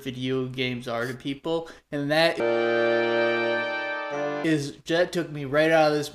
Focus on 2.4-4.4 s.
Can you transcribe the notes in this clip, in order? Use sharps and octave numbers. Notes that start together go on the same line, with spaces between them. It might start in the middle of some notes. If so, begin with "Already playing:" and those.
Already playing: A#2 D#4 A4 D5 G5
D3 G3 D4 F4